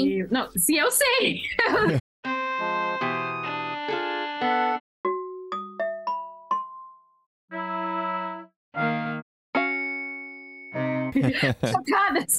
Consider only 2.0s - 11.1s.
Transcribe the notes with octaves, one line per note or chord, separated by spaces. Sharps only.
C4 C5
F3 G#3
B2 E3 G4 D#6
D4
F4 G#4 A4 G#5
B3 A4 F#5
F#4
D#6
E5
B5
C6
F#3 E4
D#3 A#3 F5
C#4 F#4 F5 C#7
C3 D#4